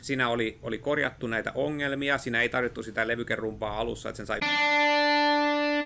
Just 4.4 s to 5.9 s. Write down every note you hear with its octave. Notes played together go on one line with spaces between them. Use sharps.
D4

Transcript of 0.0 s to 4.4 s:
Siinä oli, oli korjattu näitä ongelmia, siinä ei tarvittu sitä levykerumpaa alussa, että sen sai